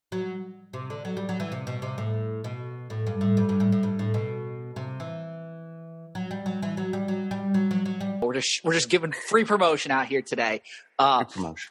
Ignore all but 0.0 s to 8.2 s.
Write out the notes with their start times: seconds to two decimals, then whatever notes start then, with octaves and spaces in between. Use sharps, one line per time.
0.12 F#3
0.73 C3
0.90 D3
1.05 F#3
1.17 G3
1.29 F#3
1.40 E3
1.52 C3
1.67 B2
1.82 C3
1.98 A2
2.44 B2
2.90 A2
3.07 G2
3.21 A2
3.37 G2
3.49 G2
3.60 A2
3.72 A2
3.83 G2
3.99 A2
4.14 B2
4.76 C3
5.00 E3
6.15 F#3
6.31 G3
6.46 F#3
6.62 E3
6.77 F#3
6.93 G3
7.08 F#3
7.31 G3
7.54 F#3
7.71 F#3
7.86 F#3
8.01 G3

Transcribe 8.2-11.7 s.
We're just we're just giving free promotion out here today. Uh, promotion.